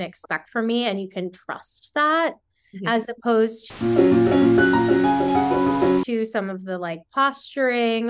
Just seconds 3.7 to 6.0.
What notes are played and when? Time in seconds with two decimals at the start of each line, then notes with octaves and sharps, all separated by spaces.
3.81 A#2
3.96 F#3 C#4
4.11 A#2
4.26 F#3
4.31 C#4
4.42 A#2
4.58 F#3 C#4 F#6
4.73 A#2 A#5
4.88 F#3 C#4
5.04 C#3 G#5
5.20 F#3 C#4
5.28 G#5
5.35 C#3 F#5
5.51 F#3 C#4 B4
5.66 C#3
5.82 F#3 C#4